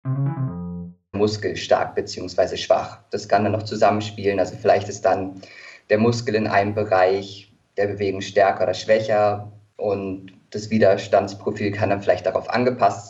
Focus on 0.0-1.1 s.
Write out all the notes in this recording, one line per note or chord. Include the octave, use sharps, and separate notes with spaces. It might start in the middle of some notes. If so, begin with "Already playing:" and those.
C3
C#3
E3
C3
F2